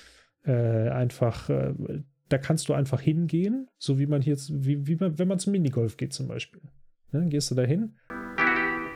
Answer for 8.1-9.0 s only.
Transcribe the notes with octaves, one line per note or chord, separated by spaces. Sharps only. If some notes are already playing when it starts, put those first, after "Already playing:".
Already playing: G3 B3 E4
E3 B3 E4 G4
F#4
G4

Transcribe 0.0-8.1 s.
äh, einfach, äh, da kannst du einfach hingehen, so wie man hier, wie, wie man, wenn man zum Minigolf geht zum Beispiel. Ne, gehst du da hin,